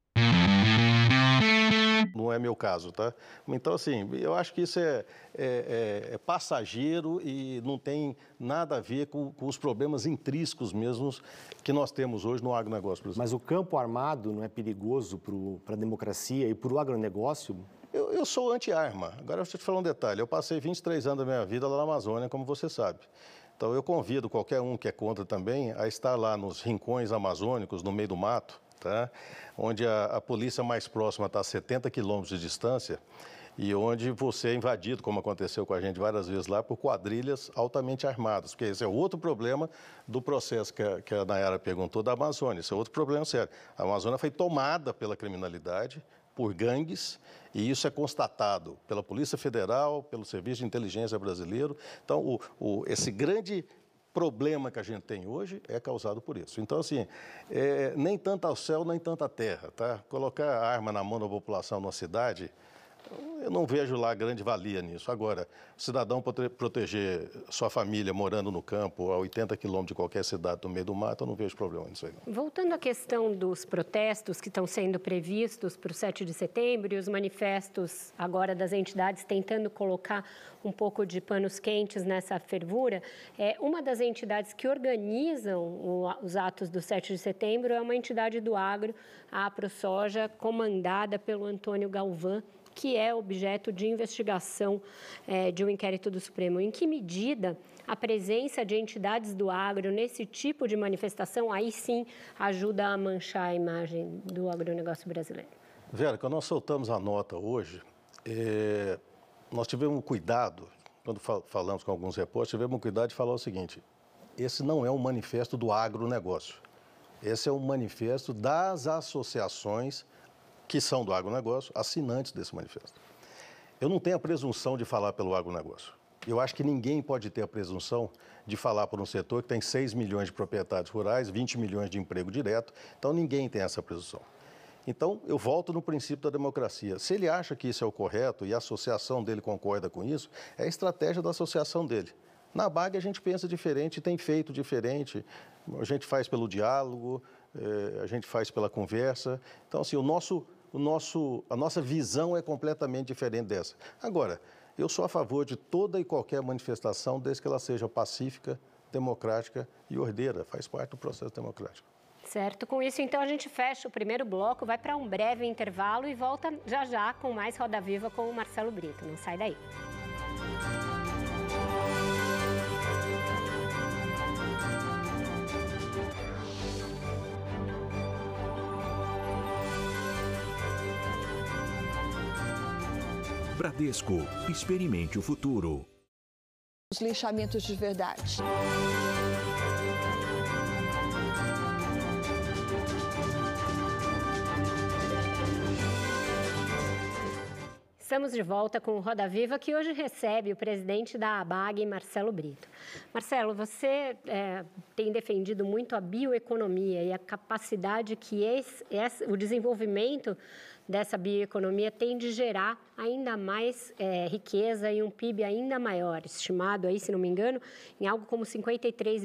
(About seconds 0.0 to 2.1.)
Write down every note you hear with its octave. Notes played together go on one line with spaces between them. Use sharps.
A#2
F2
G2
A2
A#2
C3
A3
A3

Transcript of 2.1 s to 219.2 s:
não é meu caso, tá? Então, assim, eu acho que isso é, é, é, é passageiro e não tem nada a ver com, com os problemas intrínsecos mesmos que nós temos hoje no agronegócio brasileiro. Mas o campo armado não é perigoso para a democracia e para o agronegócio? Eu, eu sou anti-arma. Agora, eu vou te falar um detalhe. Eu passei 23 anos da minha vida lá na Amazônia, como você sabe. Então, eu convido qualquer um que é contra também a estar lá nos rincões amazônicos, no meio do mato, tá? onde a, a polícia mais próxima está a 70 quilômetros de distância e onde você é invadido, como aconteceu com a gente várias vezes lá, por quadrilhas altamente armadas, porque esse é outro problema do processo que a, que a Nayara perguntou da Amazônia, esse é outro problema sério. A Amazônia foi tomada pela criminalidade, por gangues, e isso é constatado pela Polícia Federal, pelo Serviço de Inteligência Brasileiro. Então, o, o, esse grande problema que a gente tem hoje é causado por isso. Então, assim, é, nem tanto ao céu, nem tanto à terra, tá? Colocar arma na mão da população numa cidade eu não vejo lá grande valia nisso. Agora, o cidadão proteger sua família morando no campo, a 80 quilômetros de qualquer cidade no meio do mato, eu não vejo problema nisso aí. Não. Voltando à questão dos protestos que estão sendo previstos para o 7 de setembro e os manifestos agora das entidades tentando colocar um pouco de panos quentes nessa fervura, é, uma das entidades que organizam o, os atos do 7 de setembro é uma entidade do agro, a AproSoja, comandada pelo Antônio Galvão que é objeto de investigação é, de um inquérito do Supremo. Em que medida a presença de entidades do agro nesse tipo de manifestação, aí sim, ajuda a manchar a imagem do agronegócio brasileiro? Vera, quando nós soltamos a nota hoje, é, nós tivemos cuidado, quando falamos com alguns repórteres, tivemos cuidado de falar o seguinte: esse não é um manifesto do agronegócio. Esse é um manifesto das associações que são do agronegócio, assinantes desse manifesto. Eu não tenho a presunção de falar pelo agronegócio. Eu acho que ninguém pode ter a presunção de falar por um setor que tem 6 milhões de proprietários rurais, 20 milhões de emprego direto, então ninguém tem essa presunção. Então, eu volto no princípio da democracia. Se ele acha que isso é o correto e a associação dele concorda com isso, é a estratégia da associação dele. Na BAG a gente pensa diferente, tem feito diferente, a gente faz pelo diálogo, eh, a gente faz pela conversa. Então, assim, o nosso o nosso, a nossa visão é completamente diferente dessa. Agora, eu sou a favor de toda e qualquer manifestação, desde que ela seja pacífica, democrática e ordeira, faz parte do processo democrático. Certo, com isso então a gente fecha o primeiro bloco, vai para um breve intervalo e volta já já com mais Roda Viva com o Marcelo Brito. Não sai daí. Bradesco, experimente o futuro. Os linchamentos de verdade. Estamos de volta com o Roda Viva, que hoje recebe o presidente da ABAG, Marcelo Brito. Marcelo, você é, tem defendido muito a bioeconomia e a capacidade que esse, esse, o desenvolvimento dessa bioeconomia tem de gerar ainda mais é, riqueza e um PIB ainda maior, estimado aí, se não me engano, em algo como 53